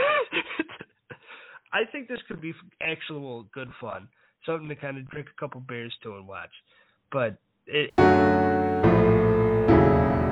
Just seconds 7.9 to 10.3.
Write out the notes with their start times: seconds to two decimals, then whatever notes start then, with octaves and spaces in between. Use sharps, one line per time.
7.98 F#2 D3 F#3 A3 F#4
8.83 A#1 A2 F3 A3
9.68 E1 D#2 C#3 F#3 E4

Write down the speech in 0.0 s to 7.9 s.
I think this could be actual good fun. Something to kind of drink a couple beers to and watch. But it,